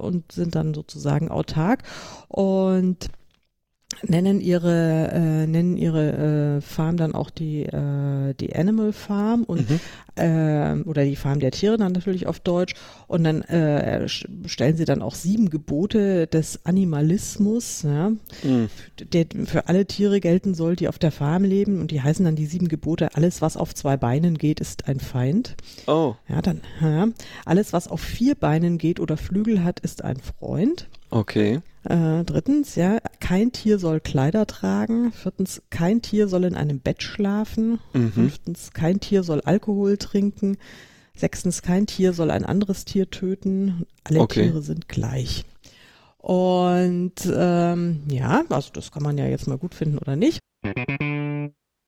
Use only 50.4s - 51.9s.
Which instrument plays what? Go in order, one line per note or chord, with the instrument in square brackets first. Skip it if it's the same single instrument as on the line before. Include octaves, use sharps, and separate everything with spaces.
[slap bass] G2
B2
C#3
D3